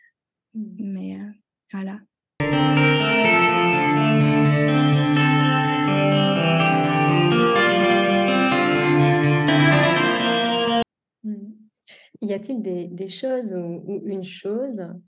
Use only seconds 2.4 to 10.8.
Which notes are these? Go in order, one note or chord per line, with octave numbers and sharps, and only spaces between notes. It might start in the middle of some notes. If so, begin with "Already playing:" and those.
Already playing: D3 A#4
C4
C4 A#4
A3
F3 A4
F3
D3
A3
D3
D3
C4
D3
C4 A4
C4
D3
G3
C4
E3
D3 G4
D3
F3
A#3
G3 F4
G3
G3
C4
D3 F4
D3
D3
D3
C4 E4
E4
F3 D4
E4
A#3 C5
A#3
A#3
A#3